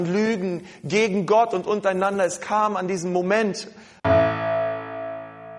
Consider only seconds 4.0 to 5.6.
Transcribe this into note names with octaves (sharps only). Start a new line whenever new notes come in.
A1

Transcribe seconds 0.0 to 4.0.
Lügen gegen Gott und untereinander, es kam an diesem Moment,